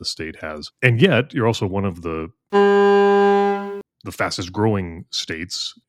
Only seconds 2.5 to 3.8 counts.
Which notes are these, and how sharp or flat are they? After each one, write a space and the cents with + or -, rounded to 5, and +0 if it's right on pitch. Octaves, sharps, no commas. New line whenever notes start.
G3 +40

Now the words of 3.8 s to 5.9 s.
the fastest growing states.